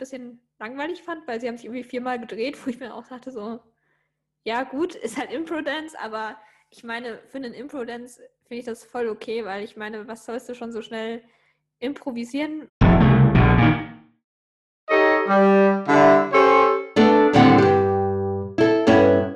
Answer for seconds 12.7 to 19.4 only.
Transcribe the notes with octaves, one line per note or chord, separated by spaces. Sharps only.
E1 F2 A2
C2 C#3 A3
A#1 B2 D3
A#2 D#3
D#4 G4 A4 C#5 D#5
G3
D3 G3 E4
C#4 G4 A4 C5 C#5
A3 B3 D4 A4
D#2 A2 D3 G3 C4 F#5
G2 G4
E4 A4
G2 B3 C#4 E4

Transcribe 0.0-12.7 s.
bisschen langweilig fand, weil sie haben sich irgendwie viermal gedreht, wo ich mir auch dachte so, ja gut, ist halt Impro-Dance, aber ich meine, für einen Impro-Dance finde ich das voll okay, weil ich meine, was sollst du schon so schnell improvisieren?